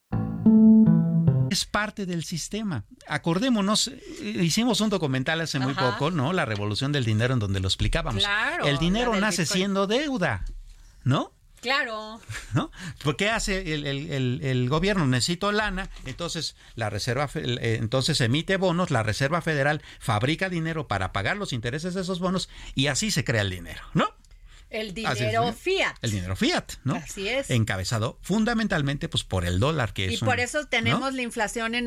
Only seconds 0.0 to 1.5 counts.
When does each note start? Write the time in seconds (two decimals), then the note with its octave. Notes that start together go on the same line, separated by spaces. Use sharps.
0.13 A1
0.46 A3
0.86 E3
1.27 C3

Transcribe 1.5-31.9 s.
es parte del sistema. Acordémonos, eh, hicimos un documental hace muy poco, ¿no? La revolución del dinero en donde lo explicábamos. el dinero nace siendo deuda, ¿no? Claro. ¿No? ¿Por hace el, gobierno? Necesito lana, entonces la reserva, eh, entonces emite bonos, la Reserva Federal fabrica dinero para pagar los intereses de esos bonos y así se crea el dinero, ¿no? El dinero fiat. El dinero fiat, ¿no? Así es. Encabezado fundamentalmente pues por el dólar que y es Y por eso tenemos la inflación en